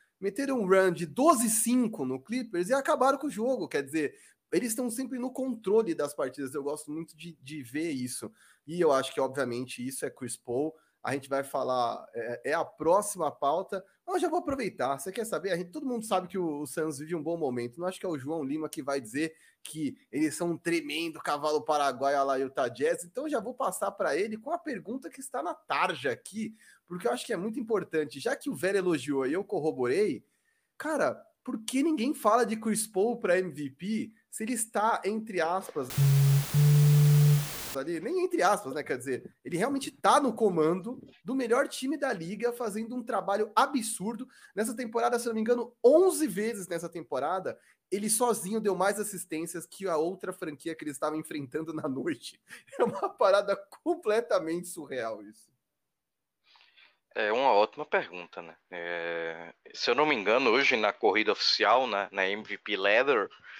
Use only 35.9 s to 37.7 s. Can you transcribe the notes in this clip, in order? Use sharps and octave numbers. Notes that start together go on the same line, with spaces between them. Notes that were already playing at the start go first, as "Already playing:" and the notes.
C#3
D3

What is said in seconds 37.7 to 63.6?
ali, nem entre aspas, né? Quer dizer, ele realmente está no comando do melhor time da liga, fazendo um trabalho absurdo. Nessa temporada, se não me engano, 11 vezes nessa temporada, ele sozinho deu mais assistências que a outra franquia que ele estava enfrentando na noite. É uma parada completamente surreal isso. É uma ótima pergunta, né? É, se eu não me engano, hoje na corrida oficial, né, na MVP Leather,